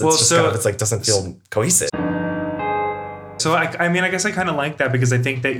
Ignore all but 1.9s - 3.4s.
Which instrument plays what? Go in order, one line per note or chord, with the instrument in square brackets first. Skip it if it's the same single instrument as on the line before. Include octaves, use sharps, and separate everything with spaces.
[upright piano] G1 F2 D3 [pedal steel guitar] D#4
[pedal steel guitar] G#4 C5